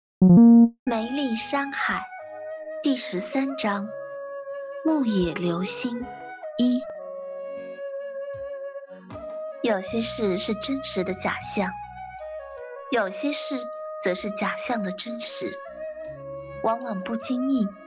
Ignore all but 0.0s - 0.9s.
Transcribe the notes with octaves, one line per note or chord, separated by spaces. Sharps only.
F#3
F3
A#3